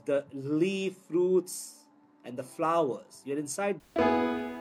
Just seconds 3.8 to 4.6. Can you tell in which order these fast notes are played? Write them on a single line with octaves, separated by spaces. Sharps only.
E4 B3 G#4